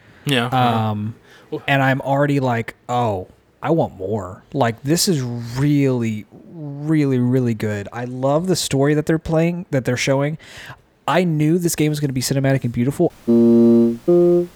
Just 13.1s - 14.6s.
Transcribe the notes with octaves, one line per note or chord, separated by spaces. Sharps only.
A#2
F3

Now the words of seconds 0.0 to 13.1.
Yeah. um, and I'm already like, oh, I want more. Like this is really, really, really good. I love the story that they're playing, that they're showing. I knew this game was going to be cinematic and beautiful.